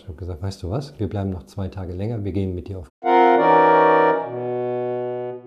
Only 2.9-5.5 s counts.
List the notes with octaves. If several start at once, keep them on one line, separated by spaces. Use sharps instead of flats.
C4 F4 A#4 F5 F#5
E3 C#4 D#4 F#4 A#4 D5
B2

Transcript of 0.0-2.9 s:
Ich habe gesagt, weißt du was, wir bleiben noch zwei Tage länger, wir gehen mit dir auf